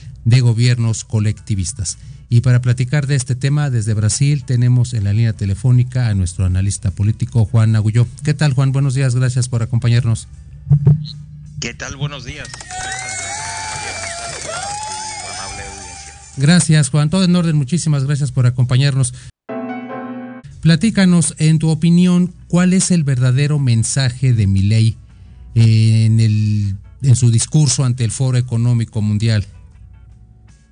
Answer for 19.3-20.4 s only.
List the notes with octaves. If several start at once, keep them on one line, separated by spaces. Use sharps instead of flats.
B2 A3 C4 E5
F#5
B2 A3 C4 C5